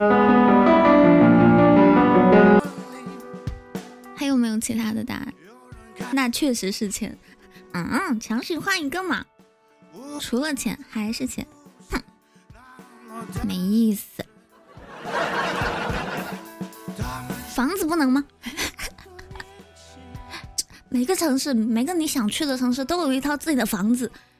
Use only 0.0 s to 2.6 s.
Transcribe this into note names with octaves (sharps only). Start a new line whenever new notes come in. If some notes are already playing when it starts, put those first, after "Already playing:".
Already playing: G#3
B3
B3
G3
E4
D4
F3
A#2
A#2
D4
G3
B3
F#3
G#3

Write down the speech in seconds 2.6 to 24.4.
还有没有其他的答案？那确实是钱。嗯，强行换一个嘛。除了钱还是钱，哼，没意思。房子不能吗？每个城市，每个你想去的城市都有一套自己的房子，